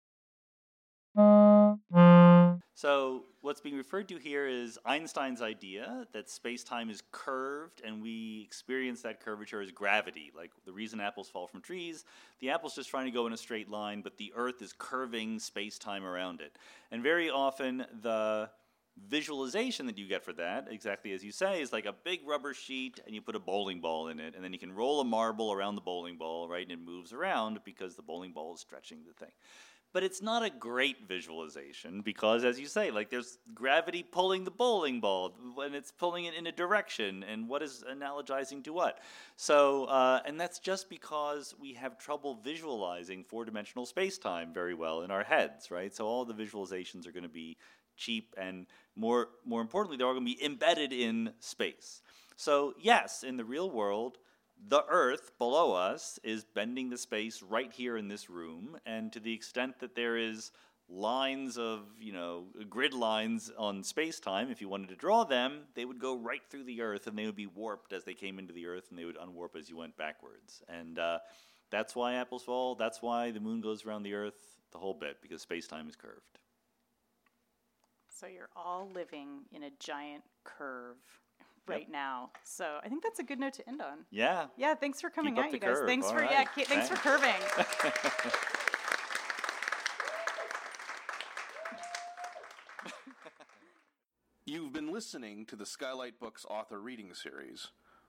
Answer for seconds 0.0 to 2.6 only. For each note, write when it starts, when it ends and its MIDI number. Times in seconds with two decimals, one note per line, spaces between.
1.17 1.69 56
1.93 2.53 53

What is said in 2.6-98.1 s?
So what's being referred to here is Einstein's idea that space-time is curved and we experience that curvature as gravity. Like the reason apples fall from trees, the apple's just trying to go in a straight line, but the earth is curving space-time around it. And very often the visualization that you get for that, exactly as you say, is like a big rubber sheet and you put a bowling ball in it and then you can roll a marble around the bowling ball, right? And it moves around because the bowling ball is stretching the thing. But it's not a great visualization because, as you say, like there's gravity pulling the bowling ball and it's pulling it in a direction, and what is analogizing to what? So, uh, and that's just because we have trouble visualizing four dimensional space time very well in our heads, right? So, all the visualizations are going to be cheap and more, more importantly, they're all going to be embedded in space. So, yes, in the real world, the Earth below us is bending the space right here in this room, and to the extent that there is lines of, you know, grid lines on space time, if you wanted to draw them, they would go right through the Earth and they would be warped as they came into the Earth and they would unwarp as you went backwards. And uh, that's why apples fall. That's why the moon goes around the Earth, the whole bit, because space time is curved. So you're all living in a giant curve right now. So I think that's a good note to end on. Yeah. Yeah, thanks for coming Keep up out, the you guys. curve. Thanks All for yeah, right. ki- thanks for curving. You've been listening to the Skylight Books author reading series.